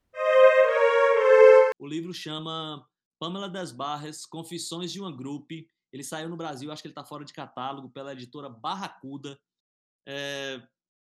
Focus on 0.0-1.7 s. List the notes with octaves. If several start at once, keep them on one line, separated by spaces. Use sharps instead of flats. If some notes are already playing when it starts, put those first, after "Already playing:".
C5 D#5
A#4 C#5
A4 C5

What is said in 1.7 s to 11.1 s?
O livro chama Pamela das Barras, Confissões de uma Grupe. Ele saiu no Brasil, acho que ele está fora de catálogo, pela editora Barracuda. É,